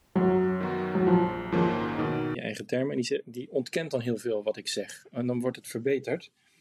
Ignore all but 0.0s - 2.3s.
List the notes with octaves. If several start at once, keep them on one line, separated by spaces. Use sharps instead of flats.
F#2 F#3
D#3 F#3 B3 F#4
F#3
A#1 F3
G#2 D#3 F3 A#3 C#4
B2 D#3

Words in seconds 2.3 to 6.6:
je eigen termen. En die, die ontkent dan heel veel wat ik zeg. En dan wordt het verbeterd.